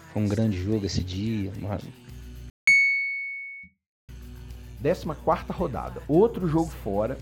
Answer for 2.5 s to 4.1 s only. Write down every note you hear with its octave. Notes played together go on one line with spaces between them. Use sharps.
C#7